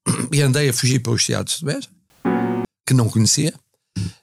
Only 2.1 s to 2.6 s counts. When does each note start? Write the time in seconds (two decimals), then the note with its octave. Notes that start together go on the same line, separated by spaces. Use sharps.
2.25 A#2 F#3 B3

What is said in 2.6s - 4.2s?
que não conhecia,